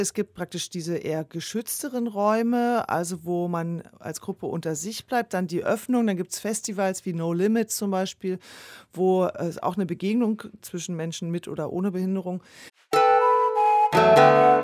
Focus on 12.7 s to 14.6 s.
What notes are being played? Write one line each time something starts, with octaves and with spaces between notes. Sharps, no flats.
A4 B4 G5
B5
G#5
E2 F#3 A3 A5
D3 A3 B3 G5
F#5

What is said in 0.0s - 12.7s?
Es gibt praktisch diese eher geschützteren Räume, also wo man als Gruppe unter sich bleibt. Dann die Öffnung, dann gibt es Festivals wie No Limits zum Beispiel, wo es auch eine Begegnung zwischen Menschen mit oder ohne Behinderung.